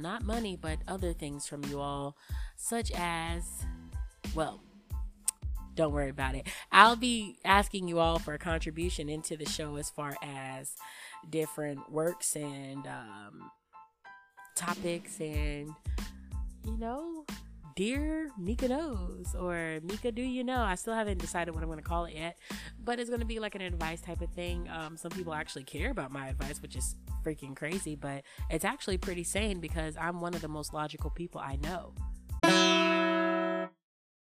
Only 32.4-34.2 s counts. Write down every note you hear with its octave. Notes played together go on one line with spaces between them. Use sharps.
F#3 E4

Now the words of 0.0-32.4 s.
Not money, but other things from you all, such as, well, don't worry about it. I'll be asking you all for a contribution into the show as far as different works and um, topics and, you know, Dear Mika Knows or Mika Do You Know. I still haven't decided what I'm going to call it yet, but it's going to be like an advice type of thing. Um, some people actually care about my advice, which is freaking crazy, but it's actually pretty sane because I'm one of the most logical people I know.